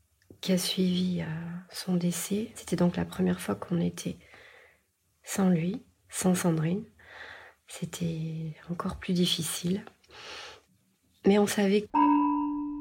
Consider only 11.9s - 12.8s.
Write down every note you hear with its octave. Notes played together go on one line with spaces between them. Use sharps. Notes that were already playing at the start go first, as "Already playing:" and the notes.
D4 A#5 B5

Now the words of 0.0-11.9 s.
qui a suivi son décès, c'était donc la première fois qu'on était sans lui, sans Sandrine. C'était encore plus difficile. Mais on savait